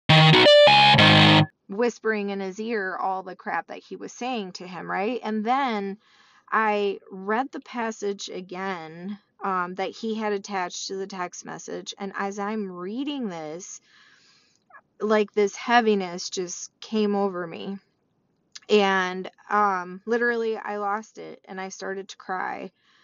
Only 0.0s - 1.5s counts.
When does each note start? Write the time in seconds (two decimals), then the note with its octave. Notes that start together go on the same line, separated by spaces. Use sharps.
0.10 D#3
0.34 D#4 F#4
0.46 D5
0.67 C#2 G#5
0.98 G#2 D#3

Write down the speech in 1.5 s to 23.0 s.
whispering in his ear all the crap that he was saying to him, right? And then I read the passage again um, that he had attached to the text message, and as I'm reading this, like this heaviness just came over me and um literally I lost it and I started to cry